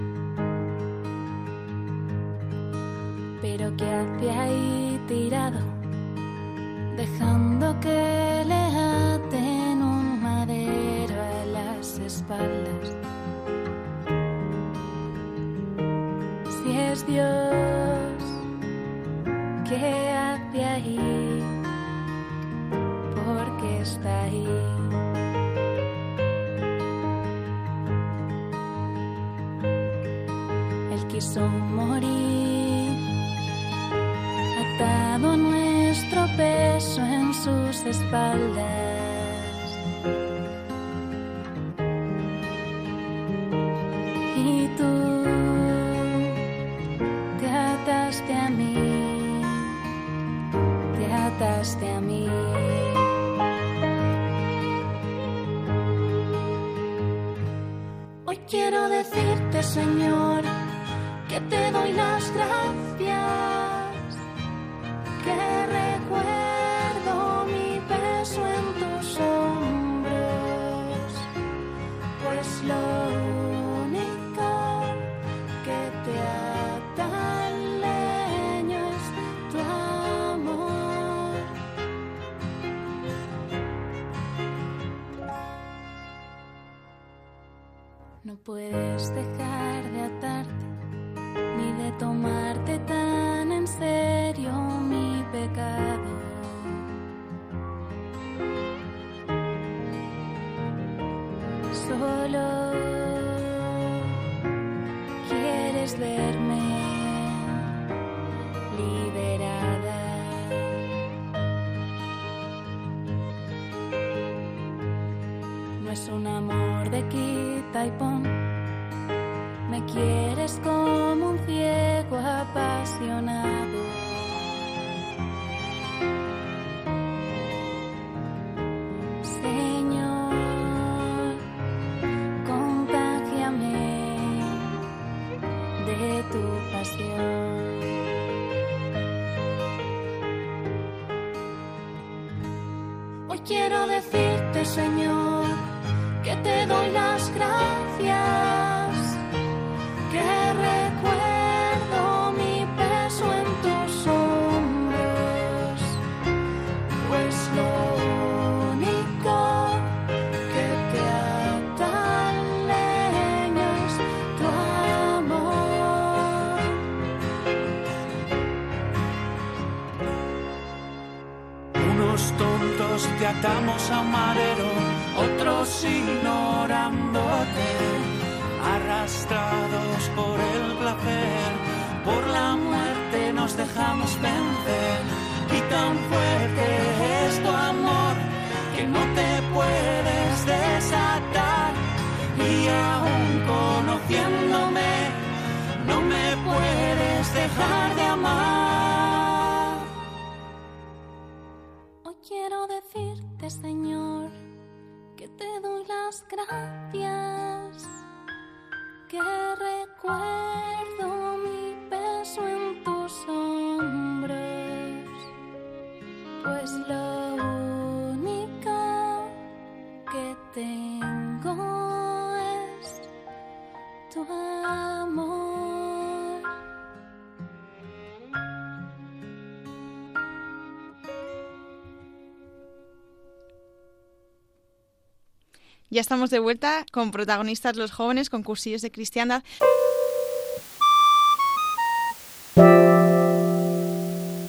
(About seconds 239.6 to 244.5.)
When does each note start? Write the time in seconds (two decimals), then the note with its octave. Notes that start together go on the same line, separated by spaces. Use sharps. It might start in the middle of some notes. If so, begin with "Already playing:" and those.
239.61 B4 C5 D5
240.81 D6
241.39 C#6
241.57 D#6
241.78 A#5
242.57 F3 G4 D5 E5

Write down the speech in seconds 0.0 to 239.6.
Pero que hace ahí tirado, dejando que le aten un madero a las espaldas Dios que hace ahí, porque está ahí. Él quiso morir, atado nuestro peso en sus espaldas. Señor, que te doy las gracias, puedes dejar de atarte ni de tomarte tan en serio mi pecado. Solo quieres verme Señor, que te doy las gracias, que recuerdo mi peso en tus hombros, pues lo único que te ata al leño es tu amor. Unos tontos te atamos madero, otros ignorándote, arrastrados por el placer, por la muerte nos dejamos vencer. Y tan fuerte es tu amor que no te puedes desatar. Y aún conociéndome, no me puedes dejar de amar. Ya estamos de vuelta con protagonistas los jóvenes, con cursillos de cristiandad.